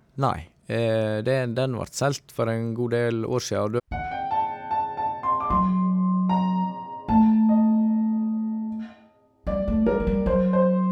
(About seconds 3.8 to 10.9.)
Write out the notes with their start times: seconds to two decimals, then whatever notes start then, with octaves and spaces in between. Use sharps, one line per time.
3.91 D#3 F#5
4.11 G5
4.31 A5
4.71 A5
4.97 A5
5.23 C6
5.40 D6
5.50 F#3 C6
6.29 A#5
7.08 A3 A5
7.49 D#5
9.47 G3 D5
9.68 A3
9.86 G3 A#4
10.00 F#3
10.07 G3
10.26 F#3 C5
10.53 C5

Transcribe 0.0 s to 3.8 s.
Nei. Eh, det, den ble solgt for en god del år siden.